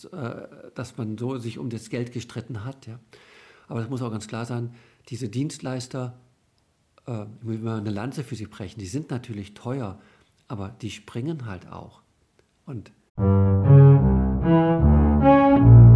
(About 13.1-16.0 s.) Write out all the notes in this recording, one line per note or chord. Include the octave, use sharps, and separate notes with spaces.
G2
C#3
C2
E3
D2
C#4
A#1